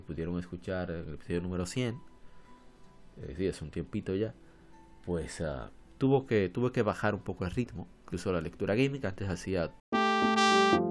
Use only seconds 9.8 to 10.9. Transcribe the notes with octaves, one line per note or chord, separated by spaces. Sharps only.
A3 G4
A3
G4
G3
F3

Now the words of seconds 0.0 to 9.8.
pudieron escuchar el episodio número 100, eh, sí, es un tiempito ya, pues uh, tuvo que, tuve que bajar un poco el ritmo. Incluso la lectura gaming, antes hacía